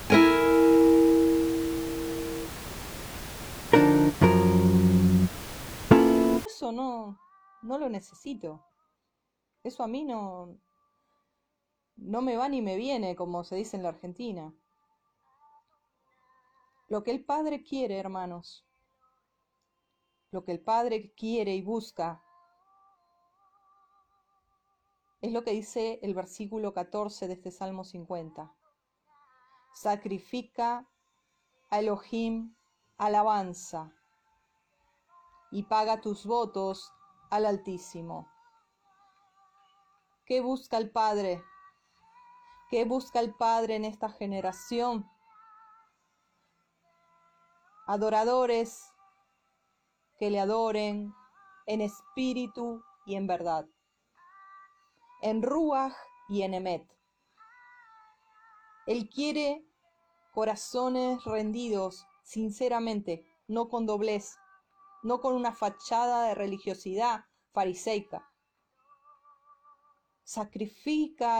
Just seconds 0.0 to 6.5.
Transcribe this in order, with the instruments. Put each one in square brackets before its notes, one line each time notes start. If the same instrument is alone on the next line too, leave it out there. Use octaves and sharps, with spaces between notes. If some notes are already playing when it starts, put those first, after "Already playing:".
[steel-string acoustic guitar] E4 A#4 G#5
[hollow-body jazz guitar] D3 F3 D4 D#4 A#4
F#2 F3 F#3 A#4
A#3 B3 C#4 E4 F4 A4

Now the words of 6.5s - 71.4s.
eso no, no lo necesito. Eso a mí no, no me va ni me viene, como se dice en la Argentina. Lo que el Padre quiere, hermanos, lo que el Padre quiere y busca, es lo que dice el versículo 14 de este Salmo 50. Sacrifica a Elohim alabanza y paga tus votos al Altísimo. ¿Qué busca el Padre? ¿Qué busca el Padre en esta generación? Adoradores que le adoren en espíritu y en verdad, en Ruach y en Emet. Él quiere corazones rendidos sinceramente, no con doblez, no con una fachada de religiosidad fariseica sacrifica